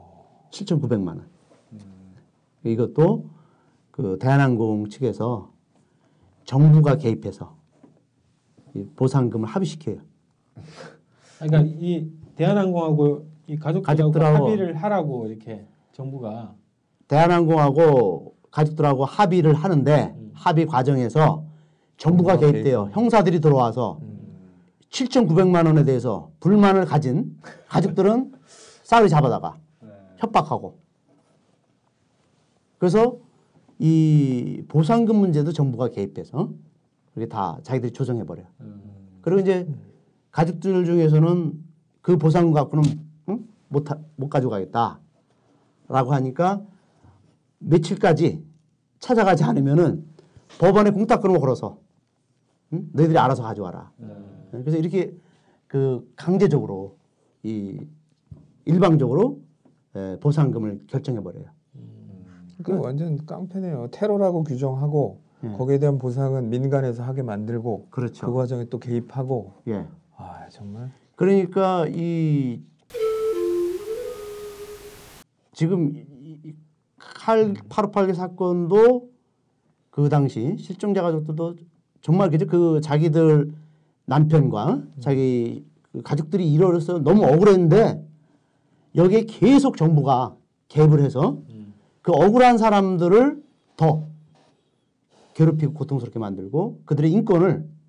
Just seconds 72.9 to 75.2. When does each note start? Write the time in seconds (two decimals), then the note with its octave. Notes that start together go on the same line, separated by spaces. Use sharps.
72.94 B4
72.98 A4
73.34 F4
73.70 F#4
73.78 G#4
73.86 A4
73.96 B4
74.04 G#4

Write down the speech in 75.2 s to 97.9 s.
지금 이칼858개 사건도 그 당시 실종자 가족들도 정말 그죠 그 자기들 남편과 자기 그 가족들이 이뤄서 너무 억울했는데 여기에 계속 정부가 개입을 해서 그 억울한 사람들을 더 괴롭히고 고통스럽게 만들고 그들의 인권을